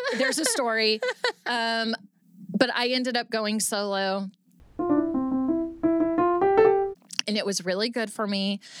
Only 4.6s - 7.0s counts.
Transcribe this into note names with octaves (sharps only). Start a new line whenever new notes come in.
F4
D4
E4
C4
C4
E4
E4
E4
F4
G4
A4
G4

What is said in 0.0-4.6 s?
there's a story. Um, but I ended up going solo.